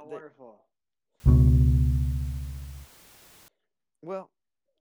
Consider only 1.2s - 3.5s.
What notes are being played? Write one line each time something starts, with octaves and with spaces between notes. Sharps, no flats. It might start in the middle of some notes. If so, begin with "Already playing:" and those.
C#2 B2